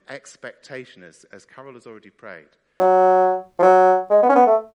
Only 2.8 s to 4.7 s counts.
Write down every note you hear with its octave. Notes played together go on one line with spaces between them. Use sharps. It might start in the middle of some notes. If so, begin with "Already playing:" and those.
Already playing: F#3
F3
F#3
G#3
B3
C#4
B3
A3